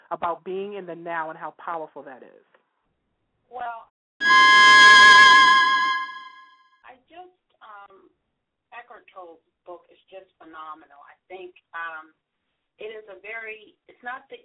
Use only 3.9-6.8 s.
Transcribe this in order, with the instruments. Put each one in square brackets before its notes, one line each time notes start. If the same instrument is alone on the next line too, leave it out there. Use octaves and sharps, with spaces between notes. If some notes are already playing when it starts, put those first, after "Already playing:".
[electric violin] C6 G#6